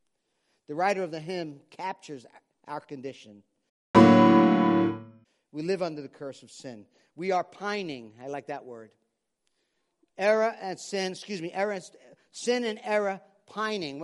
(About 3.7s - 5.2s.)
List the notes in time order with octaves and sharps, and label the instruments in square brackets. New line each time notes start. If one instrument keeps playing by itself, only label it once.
[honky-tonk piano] A2 A#3 B5 [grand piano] D3 F#3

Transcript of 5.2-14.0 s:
We live under the curse of sin. We are pining. I like that word error and sin, excuse me, error and, sin and error pining.